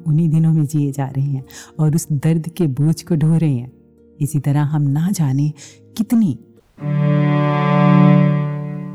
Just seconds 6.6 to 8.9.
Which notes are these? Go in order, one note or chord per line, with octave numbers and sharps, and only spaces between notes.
D3 F#3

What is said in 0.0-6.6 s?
उन्हीं दिनों में जिए जा रहे हैं और उस दर्द के बोझ को ढो रहे हैं। इसी तरह हम ना जाने कितनी